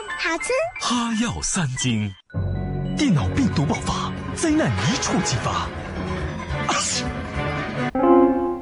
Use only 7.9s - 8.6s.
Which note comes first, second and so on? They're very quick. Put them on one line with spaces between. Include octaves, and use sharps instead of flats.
C4 C#4 F4